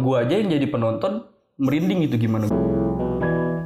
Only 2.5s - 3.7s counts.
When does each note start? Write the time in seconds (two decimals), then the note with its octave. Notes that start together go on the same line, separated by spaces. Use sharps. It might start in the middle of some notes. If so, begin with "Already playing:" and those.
2.51 C2 A2 F3 G#4
2.99 B2
3.21 B2 E3 D5 G#6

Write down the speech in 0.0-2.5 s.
gue aja yang jadi penonton merinding itu gimana